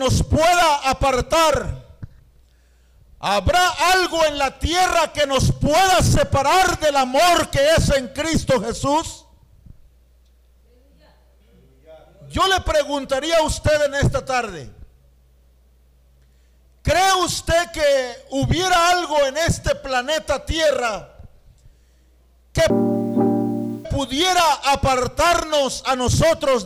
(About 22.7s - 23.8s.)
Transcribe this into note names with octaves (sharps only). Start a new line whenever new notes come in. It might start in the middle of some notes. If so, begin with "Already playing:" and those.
Already playing: A#2 G3 D4 G4
A#2 G3 D4 G4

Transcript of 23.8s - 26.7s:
pudiera apartarnos a nosotros